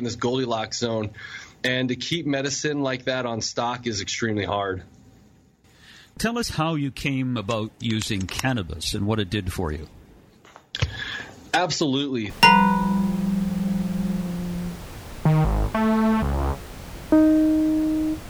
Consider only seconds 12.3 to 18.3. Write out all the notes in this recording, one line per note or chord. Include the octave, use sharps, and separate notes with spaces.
F3 G3 B4 A#5 C6
D#3
G#1
A3
C#2
D#4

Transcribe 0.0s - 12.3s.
in this Goldilocks zone. And to keep medicine like that on stock is extremely hard. Tell us how you came about using cannabis and what it did for you. Absolutely.